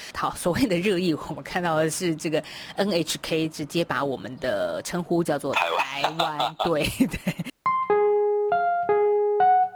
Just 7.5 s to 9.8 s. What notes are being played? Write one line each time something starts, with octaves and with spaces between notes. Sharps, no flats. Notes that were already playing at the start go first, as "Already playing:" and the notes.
C6
G#4
F5
G#4
F#5